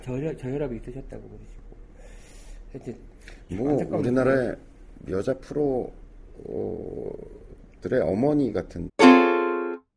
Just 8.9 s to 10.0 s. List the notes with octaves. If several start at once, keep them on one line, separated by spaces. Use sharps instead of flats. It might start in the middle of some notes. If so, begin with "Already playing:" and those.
C4 F4 G#4 A4 C#5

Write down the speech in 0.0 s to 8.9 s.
저혈, 저혈압이 있으셨다고 그러시고 이제 뭐 우리나라의 여자 프로 들의 어머니 같은